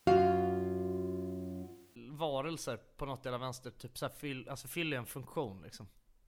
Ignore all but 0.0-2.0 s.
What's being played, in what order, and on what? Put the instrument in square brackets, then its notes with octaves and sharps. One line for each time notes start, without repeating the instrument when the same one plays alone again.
[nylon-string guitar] F#2 F4 F#4 F5